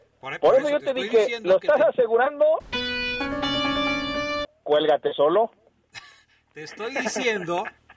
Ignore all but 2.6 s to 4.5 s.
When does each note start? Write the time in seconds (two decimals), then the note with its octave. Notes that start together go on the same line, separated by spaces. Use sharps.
2.73 B3 B4
3.20 C#4
3.31 D4
3.43 C#4 D5
3.54 D4
3.64 C#4
3.75 D4
3.86 C#4
4.14 D4